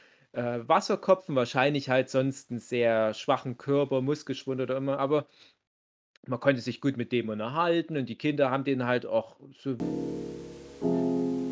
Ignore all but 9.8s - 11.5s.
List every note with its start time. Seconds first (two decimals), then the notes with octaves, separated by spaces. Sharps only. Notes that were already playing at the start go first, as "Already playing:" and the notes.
Already playing: C#2 C#3 F3 A#3 D#4
10.81 C3 F3 G#3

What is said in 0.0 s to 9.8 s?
äh, Wasserkopf und wahrscheinlich halt sonst einen sehr schwachen Körper, Muskelschwund oder immer, aber man konnte sich gut mit dem unterhalten und die Kinder haben den halt auch, so